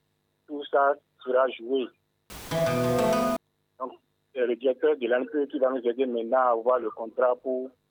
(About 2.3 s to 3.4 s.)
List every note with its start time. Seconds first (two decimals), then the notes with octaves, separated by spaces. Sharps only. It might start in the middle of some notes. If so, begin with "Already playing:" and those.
2.51 E3
2.66 B2
2.84 F3
2.98 A3
3.13 B3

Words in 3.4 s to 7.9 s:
Donc le directeur de l'ANPE qui va nous aider maintenant à avoir le contrat pour